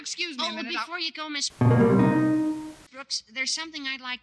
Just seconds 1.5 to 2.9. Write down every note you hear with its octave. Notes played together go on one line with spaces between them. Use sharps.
B2
A#3
G3
C3
D#4